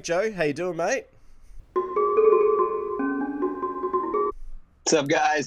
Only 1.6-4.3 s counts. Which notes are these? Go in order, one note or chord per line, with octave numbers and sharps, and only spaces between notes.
F#4
G#4
A4
G#4
F#4
G#4
F#4
C#4
D4
F#4
F#4
F#4
F#4
E4
G#4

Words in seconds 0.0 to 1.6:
Joe, how you doing, mate?